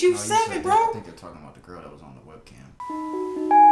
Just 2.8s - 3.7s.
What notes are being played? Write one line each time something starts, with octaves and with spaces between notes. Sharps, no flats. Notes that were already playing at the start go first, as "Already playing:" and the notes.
Already playing: B5
D#4
F#4
D#4
G#5